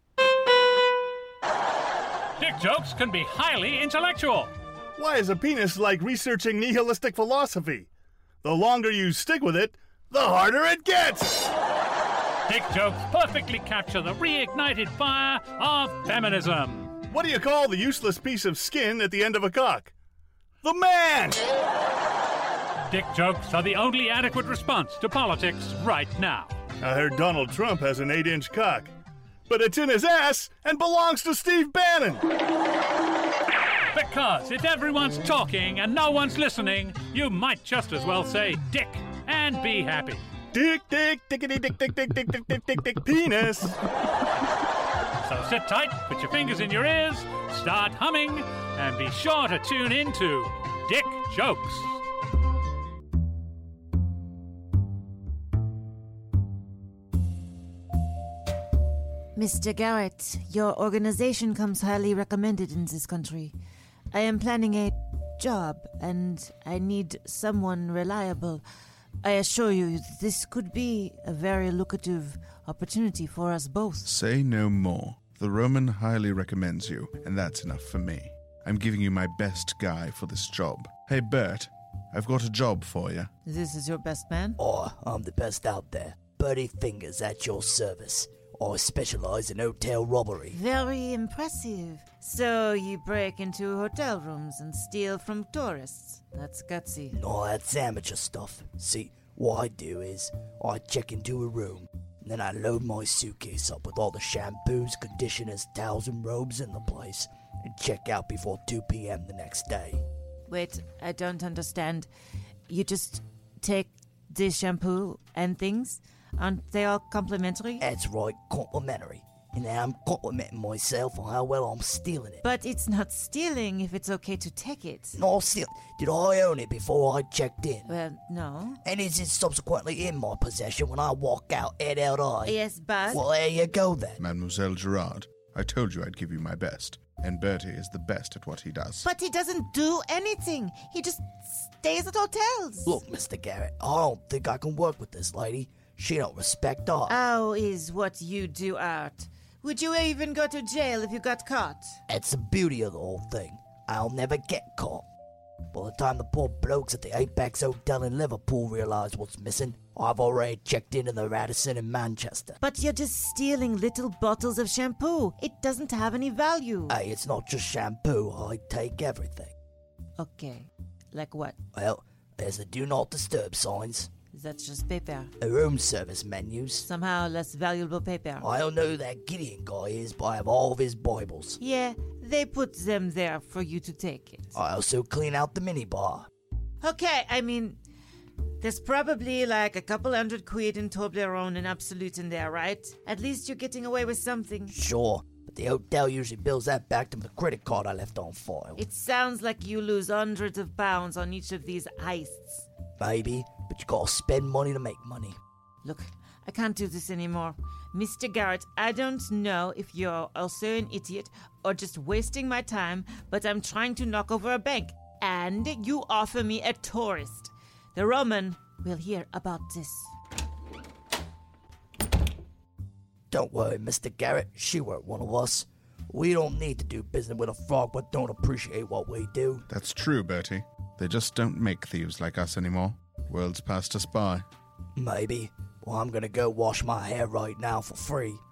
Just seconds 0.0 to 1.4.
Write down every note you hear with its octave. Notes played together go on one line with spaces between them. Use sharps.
C5
B4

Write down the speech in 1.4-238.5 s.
Dick jokes can be highly intellectual. Why is a penis like researching nihilistic philosophy? The longer you stick with it, the harder it gets. Dick jokes perfectly capture the reignited fire of feminism. What do you call the useless piece of skin at the end of a cock? The man! Dick jokes are the only adequate response to politics right now. I heard Donald Trump has an 8 inch cock, but it's in his ass and belongs to Steve Bannon. Because if everyone's talking and no one's listening, you might just as well say dick and be happy. Dick, dick, dickety, dick, dick, dick, dick, dick, dick, dick, dick, penis. So sit tight, put your fingers in your ears, start humming, and be sure to tune in to Dick Jokes. Mr. Garrett, your organization comes highly recommended in this country. I am planning a job, and I need someone reliable. I assure you, this could be a very lucrative opportunity for us both. Say no more. The Roman highly recommends you, and that's enough for me. I'm giving you my best guy for this job. Hey, Bert, I've got a job for you. This is your best man? Oh, I'm the best out there. Bertie Fingers at your service. I specialize in hotel robbery. Very impressive. So you break into hotel rooms and steal from tourists. That's gutsy. No, that's amateur stuff. See, what I do is I check into a room, and then I load my suitcase up with all the shampoos, conditioners, towels, and robes in the place, and check out before 2 p.m. the next day. Wait, I don't understand. You just take the shampoo and things? Aren't they all complimentary? That's right, complimentary. And now I'm complimenting myself on how well I'm stealing it. But it's not stealing if it's okay to take it. No, steal. Did I own it before I checked in? Well, no. And is it subsequently in my possession when I walk out head out eye? Yes, but. Well, there you go then. Mademoiselle Gerard, I told you I'd give you my best, and Bertie is the best at what he does. But he doesn't do anything. He just stays at hotels. Look, Mr. Garrett, I don't think I can work with this lady. She don't respect art. How is what you do art? Would you even go to jail if you got caught? That's the beauty of the whole thing. I'll never get caught. By the time the poor blokes at the Apex Hotel in Liverpool realise what's missing, I've already checked into the Radisson in Manchester. But you're just stealing little bottles of shampoo. It doesn't have any value. Hey, it's not just shampoo. I take everything. Okay. Like what? Well, there's the do not disturb signs. That's just paper. A room service menus. Somehow less valuable paper. I don't know who that Gideon guy is, but I have all of his Bibles. Yeah, they put them there for you to take it. I also clean out the minibar. Okay, I mean, there's probably like a couple hundred quid in Toblerone and Absolut in there, right? At least you're getting away with something. Sure, the hotel usually bills that back to the credit card I left on file. It sounds like you lose hundreds of pounds on each of these heists. Maybe, but you gotta spend money to make money. Look, I can't do this anymore. Mr. Garrett, I don't know if you're also an idiot or just wasting my time, but I'm trying to knock over a bank, and you offer me a tourist. The Roman will hear about this. Don't worry, Mr. Garrett, she weren't one of us. We don't need to do business with a frog but don't appreciate what we do. That's true, Bertie. They just don't make thieves like us anymore. World's passed us by. Maybe. Well, I'm gonna go wash my hair right now for free.